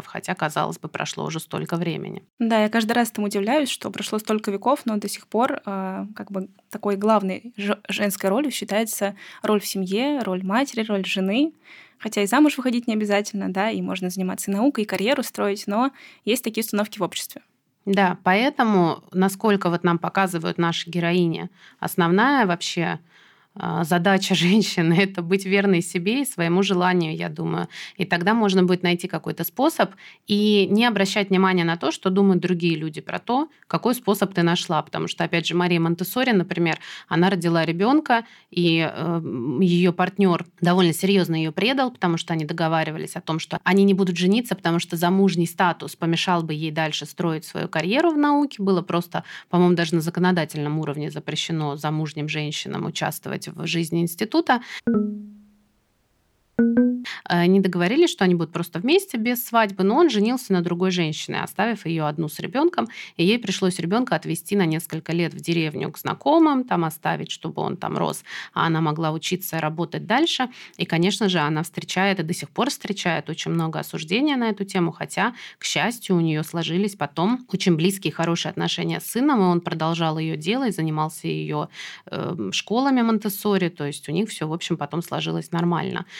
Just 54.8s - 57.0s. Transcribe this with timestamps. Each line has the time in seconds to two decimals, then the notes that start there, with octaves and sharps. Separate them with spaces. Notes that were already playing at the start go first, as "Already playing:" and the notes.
54.87 A#3
54.94 G#3
56.59 A#3
56.77 B3